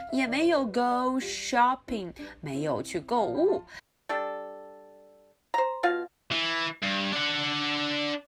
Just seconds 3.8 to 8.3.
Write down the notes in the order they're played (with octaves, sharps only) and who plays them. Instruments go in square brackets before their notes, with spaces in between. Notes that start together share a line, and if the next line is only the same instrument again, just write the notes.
[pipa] G3 D4 A4
C5 A#5
B2 F4 F5
[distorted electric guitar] E3
G2
D4 F#5